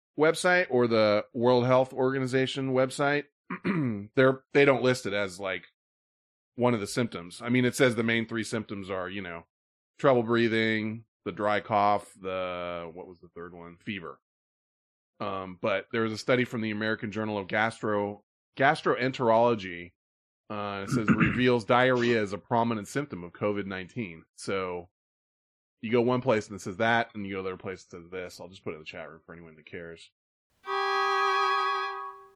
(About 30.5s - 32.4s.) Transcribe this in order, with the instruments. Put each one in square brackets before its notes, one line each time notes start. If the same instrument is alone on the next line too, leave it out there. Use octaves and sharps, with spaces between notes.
[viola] G4 G#5 [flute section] B5 C#6 D#6